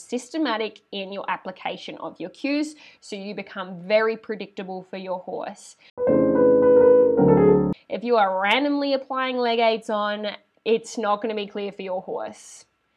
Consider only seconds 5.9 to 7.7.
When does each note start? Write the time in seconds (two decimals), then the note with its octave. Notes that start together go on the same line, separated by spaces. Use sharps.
5.98 B4
6.07 F2 C#3 E3 A3 D4 C5
6.35 B4
6.62 B4
6.76 A#4
6.81 B4
6.99 A#4
7.17 D2 D3 F#3 A3 C4 A#4
7.28 A4
7.37 G#4
7.48 A4